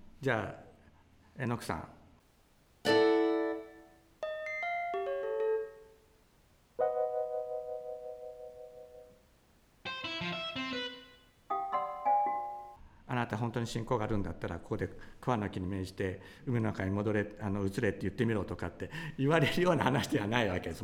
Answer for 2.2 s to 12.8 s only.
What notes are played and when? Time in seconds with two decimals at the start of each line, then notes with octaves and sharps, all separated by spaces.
2.85 E4 A4 D5 F#5
4.23 D#5
4.46 C7
4.63 F5
4.94 G4
5.06 C#5
5.23 A4
5.40 A4
6.79 B4 C5 D#5 F#5
9.87 C5
10.04 E4
10.21 F3
10.33 E5
10.56 C4
10.73 B4
11.50 G4 F5 G5 D#6
11.72 D5 F#5 B5 C6 E6
12.05 C5 D5 F5 G#5
12.26 F#4